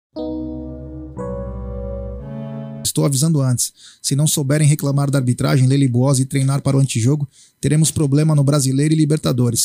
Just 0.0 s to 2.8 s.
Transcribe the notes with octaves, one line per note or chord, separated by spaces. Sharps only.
C#2 C3 B3 D#4
B1 A2 G3 B4 C#5
C#3 A3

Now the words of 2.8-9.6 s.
Estou avisando antes. Se não souberem reclamar da arbitragem, ler Libosa e treinar para o antijogo, teremos problema no Brasileiro e Libertadores.